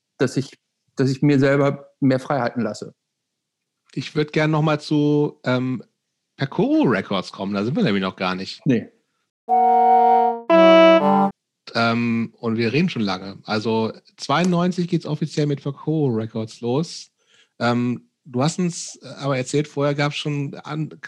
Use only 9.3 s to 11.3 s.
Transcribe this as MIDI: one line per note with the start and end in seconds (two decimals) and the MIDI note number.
9.50 10.40 58
9.50 10.29 78
10.50 10.97 54
10.50 10.97 64
11.00 11.23 50
11.00 11.25 55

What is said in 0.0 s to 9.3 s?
dass, ich, dass ich mir selber mehr Freiheiten lasse. Ich würde gerne nochmal zu ähm, Percoro Records kommen, da sind wir nämlich noch gar nicht. Nee.